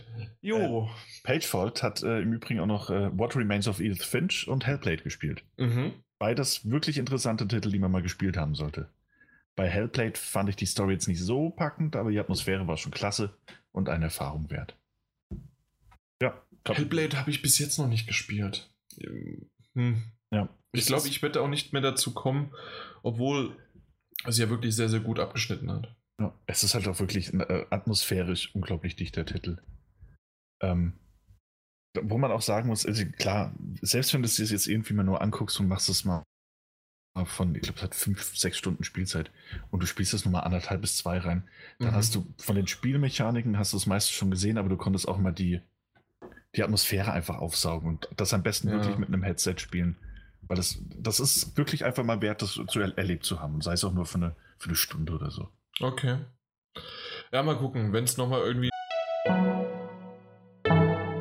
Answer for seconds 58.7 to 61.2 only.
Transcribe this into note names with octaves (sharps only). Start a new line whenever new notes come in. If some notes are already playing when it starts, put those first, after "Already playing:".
Already playing: F#5
E5
A2 F#3 B4
G2 E3 A4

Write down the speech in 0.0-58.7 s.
Jo. Äh, Pagefault hat äh, im Übrigen auch noch äh, What Remains of Edith Finch und Hellblade gespielt. Mhm. Beides wirklich interessante Titel, die man mal gespielt haben sollte. Bei Hellblade fand ich die Story jetzt nicht so packend, aber die Atmosphäre war schon klasse und eine Erfahrung wert. Ja. Hellblade habe ich bis jetzt noch nicht gespielt. Hm. Ja. Ich glaube, ich werde auch nicht mehr dazu kommen, obwohl es ja wirklich sehr, sehr gut abgeschnitten hat. Ja, es ist halt auch wirklich äh, atmosphärisch unglaublich dichter Titel. Ähm, wo man auch sagen muss, also klar, selbst wenn du es jetzt irgendwie mal nur anguckst und machst es mal von, ich glaube, es hat fünf, sechs Stunden Spielzeit und du spielst das nur mal anderthalb bis zwei rein, dann mhm. hast du von den Spielmechaniken hast du es meistens schon gesehen, aber du konntest auch mal die, die Atmosphäre einfach aufsaugen und das am besten ja. wirklich mit einem Headset spielen. Weil das, das ist wirklich einfach mal wert, das zu er erlebt zu haben. Sei es auch nur für eine, für eine Stunde oder so. Okay. Ja, mal gucken, wenn es nochmal irgendwie